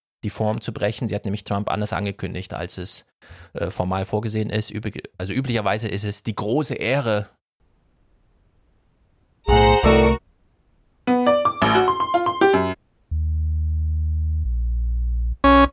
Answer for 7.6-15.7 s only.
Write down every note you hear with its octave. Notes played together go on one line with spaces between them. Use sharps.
B1 A2 G#4 C5 F#5 A#5
C2 A2 D#3 A3 D4 F#4 A4 A#4
B3
D5
D6
A1
F#4
C6
C6
F4
C6
G4
F#2
D#2
A#1
B1 C#4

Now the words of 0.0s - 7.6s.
die Form zu brechen. Sie hat nämlich Trump anders angekündigt, als es äh, formal vorgesehen ist. Übrig, also üblicherweise ist es die große Ehre